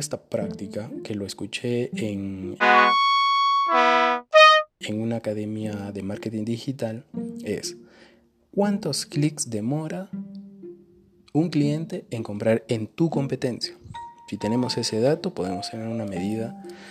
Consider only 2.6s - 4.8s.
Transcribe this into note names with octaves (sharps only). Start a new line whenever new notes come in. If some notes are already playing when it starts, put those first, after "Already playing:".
Already playing: G#3 B3 F#4
C#6
B3 E4
D#5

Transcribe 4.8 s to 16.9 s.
en una academia de marketing digital, es ¿cuántos clics demora un cliente en comprar en tu competencia? Si tenemos ese dato, podemos tener una medida